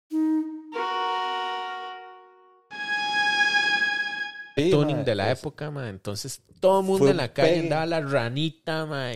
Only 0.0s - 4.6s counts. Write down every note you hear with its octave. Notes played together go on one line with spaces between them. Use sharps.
D#4
F#4 A#4
G#5 G#6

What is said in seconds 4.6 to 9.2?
Sí, tuning mae, de la es- época, mae. Entonces, todo el mundo Fue en la calle pegue. andaba la ranita, mae.